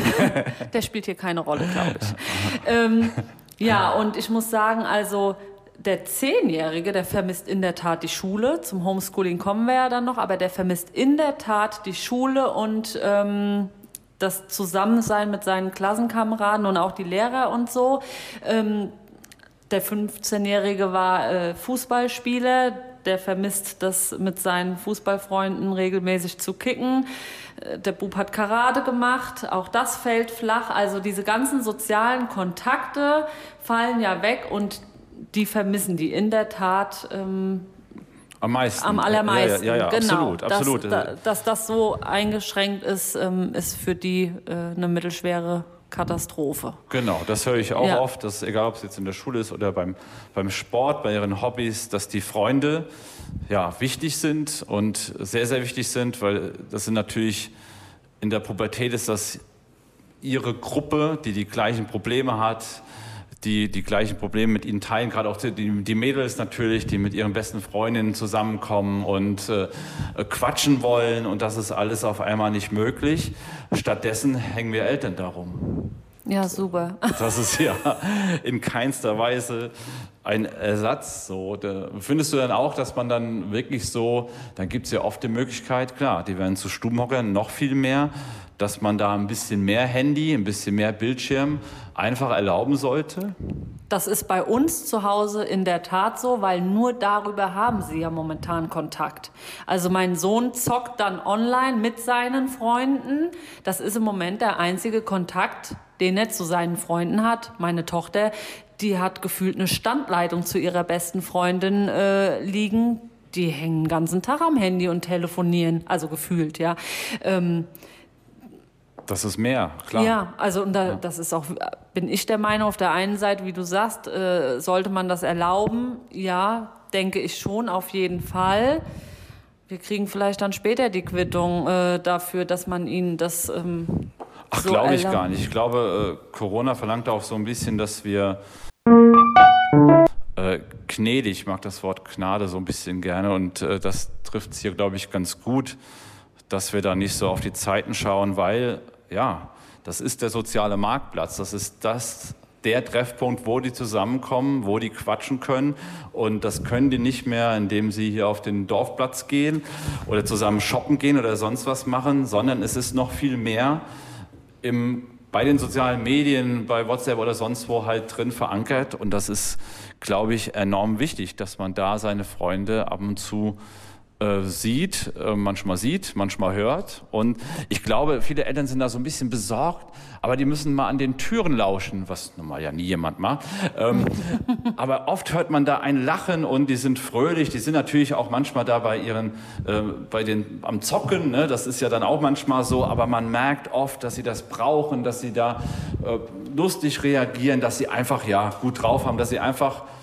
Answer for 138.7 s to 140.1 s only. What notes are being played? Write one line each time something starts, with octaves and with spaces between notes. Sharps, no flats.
A#3
D6
F#5
D3
E4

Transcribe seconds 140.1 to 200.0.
äh, gnädig, ich mag das Wort Gnade so ein bisschen gerne und äh, das trifft es hier, glaube ich, ganz gut, dass wir da nicht so auf die Zeiten schauen, weil, ja, das ist der soziale Marktplatz. Das ist das der Treffpunkt, wo die zusammenkommen, wo die quatschen können. Und das können die nicht mehr, indem sie hier auf den Dorfplatz gehen oder zusammen shoppen gehen oder sonst was machen, sondern es ist noch viel mehr im bei den sozialen Medien, bei WhatsApp oder sonst wo halt drin verankert. Und das ist, glaube ich, enorm wichtig, dass man da seine Freunde ab und zu äh, sieht, äh, manchmal sieht, manchmal hört. Und ich glaube, viele Eltern sind da so ein bisschen besorgt, aber die müssen mal an den Türen lauschen, was nun mal ja nie jemand macht. Ähm, aber oft hört man da ein Lachen und die sind fröhlich. Die sind natürlich auch manchmal da bei ihren, äh, bei den, am Zocken. Ne? Das ist ja dann auch manchmal so. Aber man merkt oft, dass sie das brauchen, dass sie da äh, lustig reagieren, dass sie einfach ja gut drauf haben, dass sie einfach